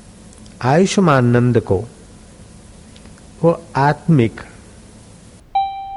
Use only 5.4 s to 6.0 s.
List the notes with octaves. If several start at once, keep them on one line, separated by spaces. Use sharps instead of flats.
G5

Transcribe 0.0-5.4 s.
आयुष्मान नंद को वो आत्मिक